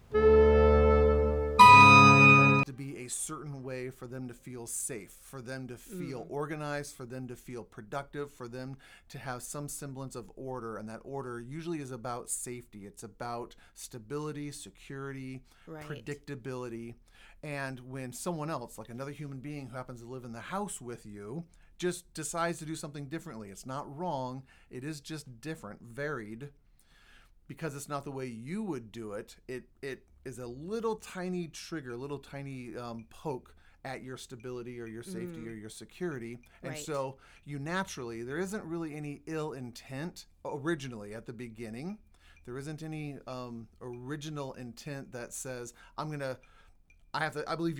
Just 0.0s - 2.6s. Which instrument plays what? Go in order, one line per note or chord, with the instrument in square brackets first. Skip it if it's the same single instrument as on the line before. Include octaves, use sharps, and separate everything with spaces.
[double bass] D2 [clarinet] A4
[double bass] G#2 C#3 [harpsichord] B5 [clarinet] D#6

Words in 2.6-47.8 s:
to be a certain way for them to feel safe, for them to feel mm. organized, for them to feel productive, for them to have some semblance of order. And that order usually is about safety, it's about stability, security, Right. predictability. And when someone else, like another human being who happens to live in the house with you, just decides to do something differently, it's not wrong, it is just different, varied because it's not the way you would do it, it it is a little tiny trigger, a little tiny um, poke at your stability or your safety or your security, and Right. so you naturally there isn't really any ill intent originally at the beginning. There isn't any um, original intent that says I'm gonna. I have to. I believe